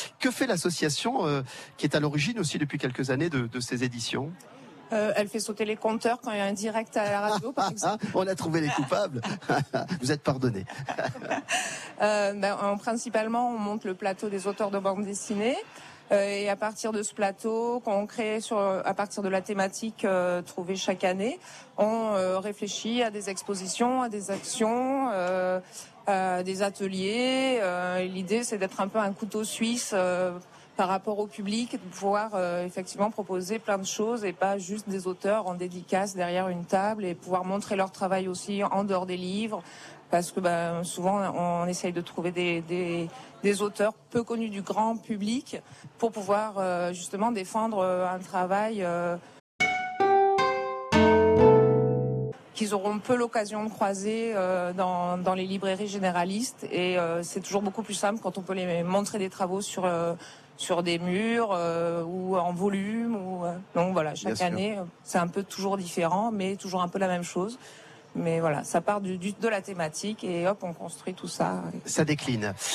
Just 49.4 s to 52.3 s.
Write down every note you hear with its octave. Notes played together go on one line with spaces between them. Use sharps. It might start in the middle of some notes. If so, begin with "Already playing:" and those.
F#5
G4
C5
F2 A3 D#4
C2 B3 A4